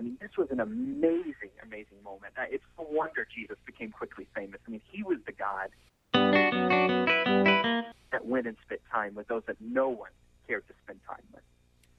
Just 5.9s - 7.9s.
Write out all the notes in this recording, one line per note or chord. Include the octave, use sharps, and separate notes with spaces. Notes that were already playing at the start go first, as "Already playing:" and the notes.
G2 G3 B3
D4 F#4
F#2 F#3 B3
D4 F#4
B3
E4 B4
G2 G3 B3
E4 B4
A#3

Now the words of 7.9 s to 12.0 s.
that went and spent time with those that no one cared to spend time with.